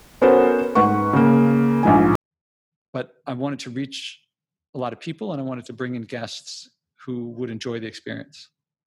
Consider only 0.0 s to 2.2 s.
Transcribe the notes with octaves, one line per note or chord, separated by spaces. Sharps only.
B3 C#4 F#4 A4 A#4 C5
G#2 B4 F#5 C#6
C#3 A#3
A#1 G#2 F3 G#5